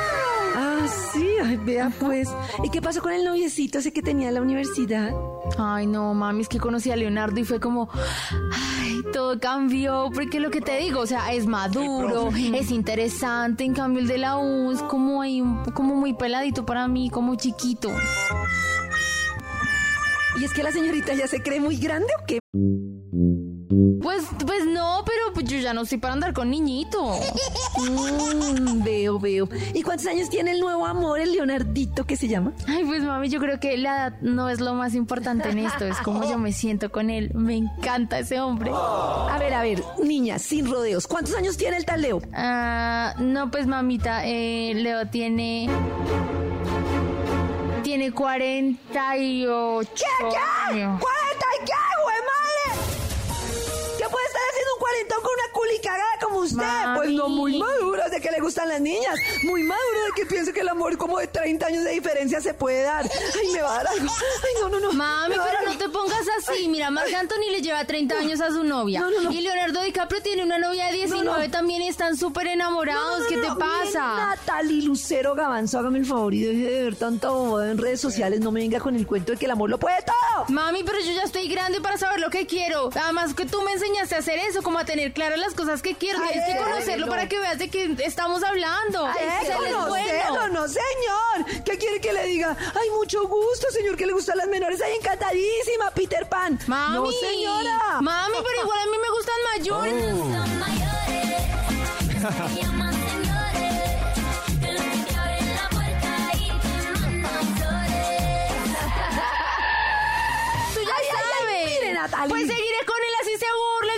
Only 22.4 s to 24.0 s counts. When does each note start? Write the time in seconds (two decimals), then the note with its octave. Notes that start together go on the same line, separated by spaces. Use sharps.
22.54 G2
23.13 F2
23.70 G2